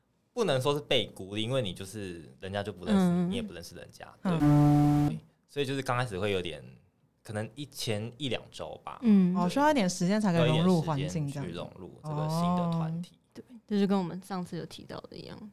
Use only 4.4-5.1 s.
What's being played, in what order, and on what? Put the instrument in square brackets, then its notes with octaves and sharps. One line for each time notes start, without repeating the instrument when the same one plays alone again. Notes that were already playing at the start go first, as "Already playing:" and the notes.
Already playing: [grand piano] D3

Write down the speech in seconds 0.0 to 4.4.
不能说是被孤立，因为你就是人家就不认识你，嗯。你也不认识人家，嗯。